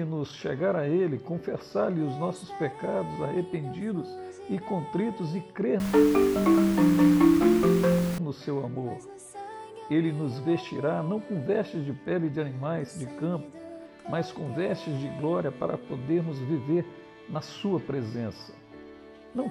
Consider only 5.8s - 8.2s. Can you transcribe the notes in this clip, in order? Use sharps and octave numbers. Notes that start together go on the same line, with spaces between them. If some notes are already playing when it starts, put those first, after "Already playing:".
Already playing: G3
D4 A4
B3 G4
G3
E4
G3
F3 D4
F3 D4
D4 E4
A3 F4
F3 G4
F3 C5